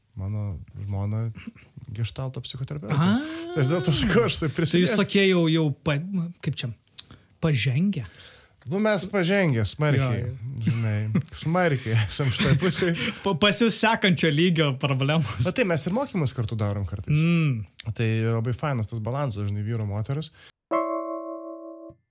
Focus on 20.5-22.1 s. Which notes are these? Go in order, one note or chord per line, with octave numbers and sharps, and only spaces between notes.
E4 C#5 D5 E5 C6 C#6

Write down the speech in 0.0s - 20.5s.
mano žmona gestalto psichoterapeutė. Tai aš dėl to sakau, aš taip Tai jūs prisimenu. tokie jau, jau pa, kaip čia, pažengę. Nu, mes pažengę smarkiai, Jo, žinai, smarkiai esam pusę. Pa, pas jūs sekančio lygio problemos. Na tai mes ir mokymus kartu darom kartais. Mm. Tai labai fainas tas balansas, žinai, vyro moteris,